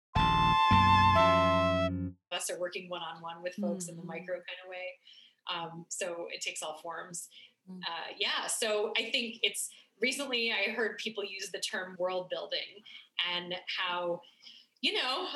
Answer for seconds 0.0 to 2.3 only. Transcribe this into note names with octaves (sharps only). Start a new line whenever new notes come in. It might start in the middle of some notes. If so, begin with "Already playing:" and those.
D#1 A#1 A5 C6
B1 F#2 A#3
F#2 F3 E5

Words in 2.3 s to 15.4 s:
us are working one on one with folks mm-hmm. in the mm-hmm. micro kind of way. Um, so it takes all forms. Mm. Uh, yeah. So I think it's recently I heard people use the term world building and how, you know,